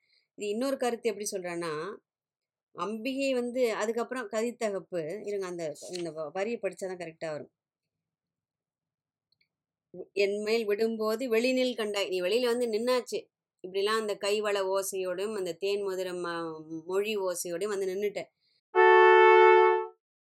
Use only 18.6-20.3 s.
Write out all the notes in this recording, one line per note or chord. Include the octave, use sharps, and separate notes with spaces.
F#4 A4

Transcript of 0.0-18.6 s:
இது இன்னொரு கருத்து எப்படி சொல்கிறான்னா அம்பிகை வந்து அதுக்கப்புறம் கதித்தகப்பு இருங்க அந்த இந்த வ- வரியை படித்தா தான் கரெக்டாக வரும். என் மேல் விடும்போது வெளிநில் கண்டாய். நீ வெளியில் வந்து நின்னாச்சு. இப்படிலாம் அந்த கைவள ஓசையோடும் அந்த தேன் மதுரம் ம- மொழி ஓசையோடையும் வந்து நின்றுட்டேன்